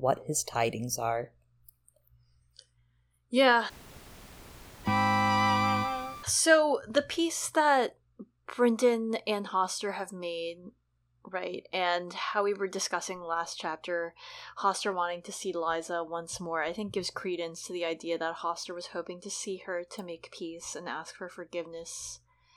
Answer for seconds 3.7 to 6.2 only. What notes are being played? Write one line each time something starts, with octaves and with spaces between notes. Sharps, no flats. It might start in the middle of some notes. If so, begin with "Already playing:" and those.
G#2 C4 B5 D6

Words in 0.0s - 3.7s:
what his tidings are. Yeah,